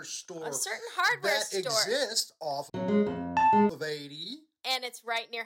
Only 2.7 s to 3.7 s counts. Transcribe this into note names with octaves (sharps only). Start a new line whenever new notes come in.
F#3 C#4
G#3
F2
A5
G#3